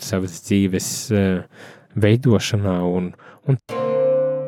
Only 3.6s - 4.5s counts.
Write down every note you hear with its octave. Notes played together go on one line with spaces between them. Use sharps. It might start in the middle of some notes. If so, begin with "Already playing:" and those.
D3 A#3 C4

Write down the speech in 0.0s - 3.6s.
savas dzīves veidošanā un, un